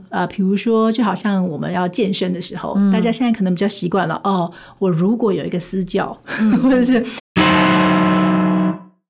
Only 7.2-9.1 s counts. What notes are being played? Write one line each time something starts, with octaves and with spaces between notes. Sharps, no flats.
F#3 D#4 E4 F#4 C5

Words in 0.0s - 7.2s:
呃，比如说，就好像我们要健身的时候，嗯、大家现在可能比较习惯了。哦，我如果有一个私教，嗯、或者是